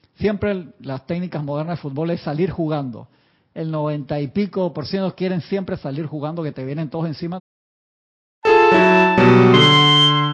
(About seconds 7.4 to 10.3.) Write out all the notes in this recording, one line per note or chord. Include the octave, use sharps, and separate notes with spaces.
F4 G#4 A4 A5
F#3 E4
B2 F#3 G3
D3 C6